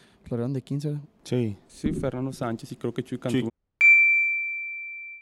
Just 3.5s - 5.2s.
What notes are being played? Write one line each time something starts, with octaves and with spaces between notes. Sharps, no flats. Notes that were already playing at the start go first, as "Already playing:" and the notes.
D7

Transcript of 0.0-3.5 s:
florean de 15. Sí. Sí, Fernando Sánchez y creo que Chuy Cantú.